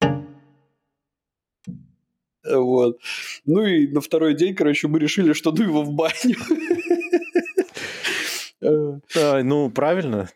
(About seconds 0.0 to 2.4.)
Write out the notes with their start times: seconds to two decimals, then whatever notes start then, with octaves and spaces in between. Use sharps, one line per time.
0.02 C#3 A#3 D4 G#4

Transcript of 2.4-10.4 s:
а Вот. Ну, и на второй день, короче, мы решили, что ну его в баню. Э, ну, правильно.